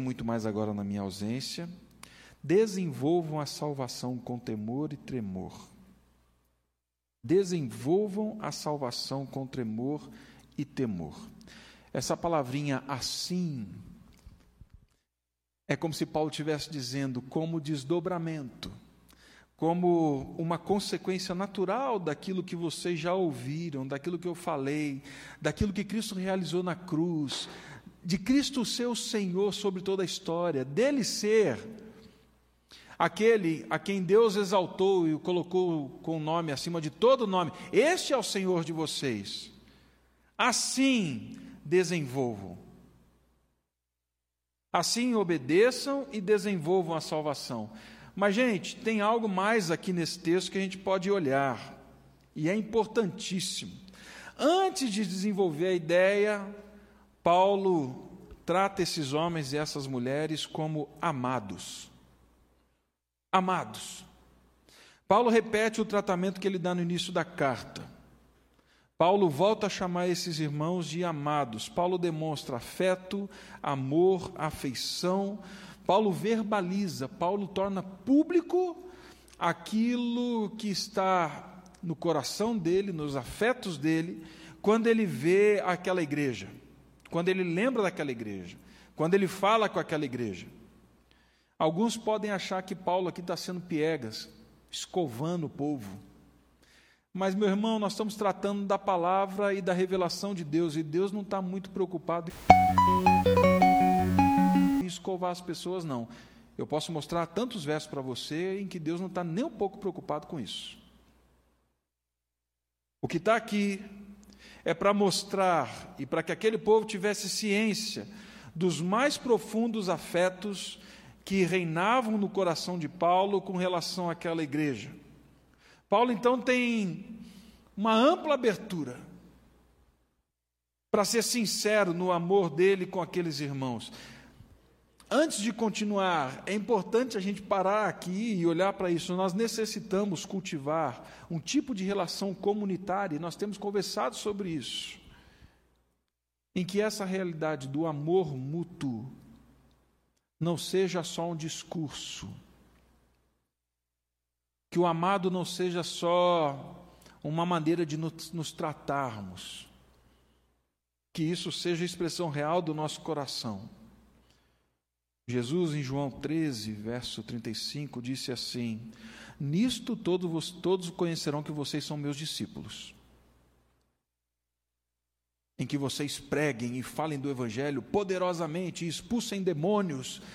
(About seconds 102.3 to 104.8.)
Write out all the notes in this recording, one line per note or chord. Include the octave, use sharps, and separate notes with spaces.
F#2 F#5
F#2
B5
F#3
F#2 G#5
F#2 B4
B4
F#3 C#5
C#4 F#5
F#3
F#2
C#4 G#5
F#3
C#4